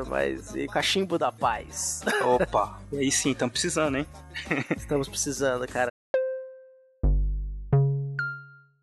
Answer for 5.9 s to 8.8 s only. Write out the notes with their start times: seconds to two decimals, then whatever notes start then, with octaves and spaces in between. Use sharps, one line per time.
6.14 C5
7.03 G1
7.73 C#3
8.19 F6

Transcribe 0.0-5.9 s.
Mas e cachimbo da paz. Opa, e aí sim, estamos precisando, hein? Estamos precisando, cara.